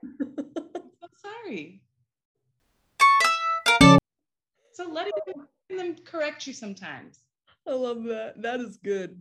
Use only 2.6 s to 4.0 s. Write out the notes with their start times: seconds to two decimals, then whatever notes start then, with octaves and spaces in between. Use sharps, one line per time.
3.00 A5 C#6
3.20 E5 E6
3.66 A#4 F5
3.81 C#3 F3 C#4 A4 D5 A5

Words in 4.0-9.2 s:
So letting them correct you sometimes. I love that. That is good.